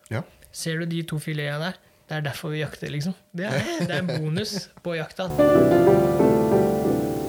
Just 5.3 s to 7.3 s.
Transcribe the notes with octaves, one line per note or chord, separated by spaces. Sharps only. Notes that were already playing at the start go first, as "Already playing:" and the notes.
Already playing: D2
D4 D5
D4
C3 E3 G3 E4
F3 F4
D2 G3 G4
C3 E3 G3 A3 A4
D2 G3 G4
C3 E3 G3 D4